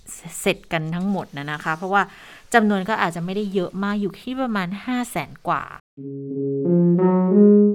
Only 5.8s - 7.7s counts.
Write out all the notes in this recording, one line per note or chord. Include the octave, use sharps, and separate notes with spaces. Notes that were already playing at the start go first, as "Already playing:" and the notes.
C#3
C#3
F3
F#3
G#3